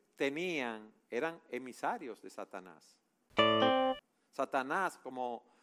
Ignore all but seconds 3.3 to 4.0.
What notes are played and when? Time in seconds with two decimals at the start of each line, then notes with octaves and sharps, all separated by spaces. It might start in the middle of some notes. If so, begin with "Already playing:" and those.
3.39 A2 D5
3.62 C4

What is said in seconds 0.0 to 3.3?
tenían, eran emisarios de Satanás.